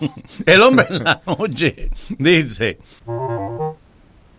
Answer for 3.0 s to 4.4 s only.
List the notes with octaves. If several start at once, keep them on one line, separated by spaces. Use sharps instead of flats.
A#2
C3
A#2
G2
A#2
D#3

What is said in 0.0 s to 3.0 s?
el hombre en la noche dice,